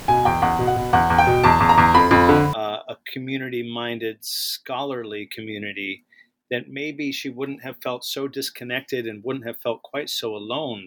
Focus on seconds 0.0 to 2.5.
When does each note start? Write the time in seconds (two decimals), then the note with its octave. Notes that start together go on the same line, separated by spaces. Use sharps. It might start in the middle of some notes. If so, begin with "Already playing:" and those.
0.08 B2 G#5
0.25 E2 G5
0.42 E2 F#5
0.59 B2
0.67 F#5
0.76 B2
0.93 E2 F#5
1.10 E2
1.18 G5
1.27 B2
1.44 E2 A5
1.60 E2
1.69 A#5
1.78 E2
1.94 F2 B5
2.11 F2
2.29 D3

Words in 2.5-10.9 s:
uh, a community-minded, scholarly community, that maybe she wouldn't have felt so disconnected and wouldn't have felt quite so alone